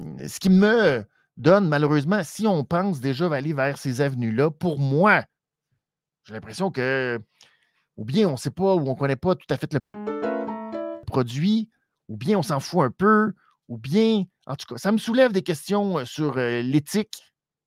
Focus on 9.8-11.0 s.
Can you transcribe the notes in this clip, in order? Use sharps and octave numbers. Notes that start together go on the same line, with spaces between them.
G#3
D4 A4
A3 C#4 F4 A#4 B4 E5
A3 A#5
E4 D5